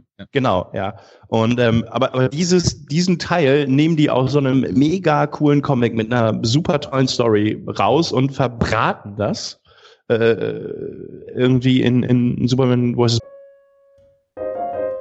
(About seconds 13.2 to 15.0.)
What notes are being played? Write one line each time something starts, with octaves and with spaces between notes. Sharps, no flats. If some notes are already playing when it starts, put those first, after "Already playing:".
Already playing: C#5
C5 D#5
C#5 F5
C5 D#5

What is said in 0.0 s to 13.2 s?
Ja. Genau, ja. Und ähm, aber, aber dieses, diesen Teil nehmen die aus so einem mega coolen Comic mit einer super tollen Story raus und verbraten das irgendwie in, in Superman vs.